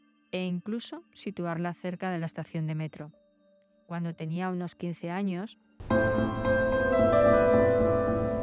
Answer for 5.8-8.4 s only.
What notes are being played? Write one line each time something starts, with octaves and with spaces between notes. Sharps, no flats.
A2 C5
A2
A2 C5
B3 C5
E5
A2
D5
A2
B4
A2
A2
A2